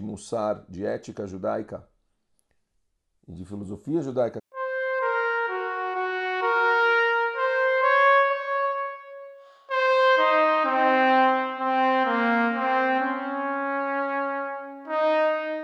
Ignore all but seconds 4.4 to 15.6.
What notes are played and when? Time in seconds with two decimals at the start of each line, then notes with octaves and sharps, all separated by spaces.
4.54 C5
5.01 A#4
5.49 F#4
5.96 F#4
6.42 A#4
7.36 C5
7.83 C#5
8.30 C#5
9.71 C5
10.18 D#4
10.65 C4
11.59 C4
12.05 A#3
12.53 C4
13.00 C#4
14.88 D#4